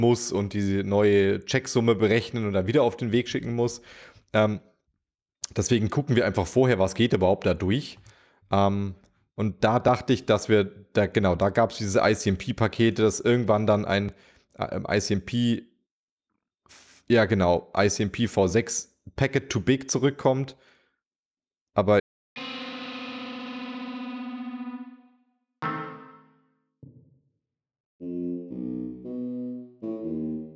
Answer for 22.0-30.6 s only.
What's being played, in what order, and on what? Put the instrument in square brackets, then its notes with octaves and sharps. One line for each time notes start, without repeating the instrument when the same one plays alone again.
[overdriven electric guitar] B3 C4
[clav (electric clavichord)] D#3 A3 C4
[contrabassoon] F2
B1
B2
A2
D#2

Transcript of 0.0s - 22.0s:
muss und diese neue Checksumme berechnen und dann wieder auf den Weg schicken muss. Ähm, deswegen gucken wir einfach vorher, was geht überhaupt da durch. Ähm, und da dachte ich, dass wir, da, genau, da gab es diese ICMP-Pakete, dass irgendwann dann ein äh, ICMP, ja genau, ICMP V6 Packet to Big zurückkommt. Aber